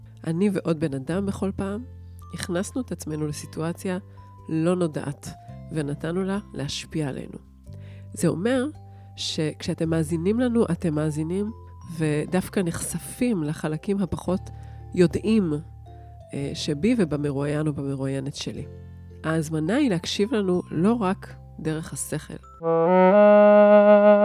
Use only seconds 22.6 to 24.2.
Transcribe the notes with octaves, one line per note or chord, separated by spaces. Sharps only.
E3
F#3
G#3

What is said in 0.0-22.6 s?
אני ועוד בן אדם בכל פעם הכנסנו את עצמנו לסיטואציה לא נודעת ונתנו לה להשפיע עלינו. זה אומר שכשאתם מאזינים לנו, אתם מאזינים ודווקא נחשפים לחלקים הפחות יודעים אה, שבי ובמרואיין או במרואיינת שלי. ההזמנה היא להקשיב לנו לא רק דרך השכל,